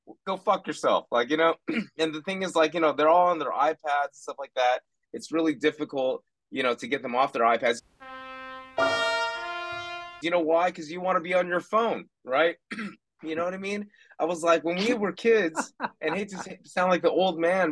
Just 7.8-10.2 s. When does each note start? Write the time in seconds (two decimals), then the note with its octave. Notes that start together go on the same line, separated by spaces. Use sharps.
8.02 C4
8.78 A#4 E5 D6 F6
9.36 F4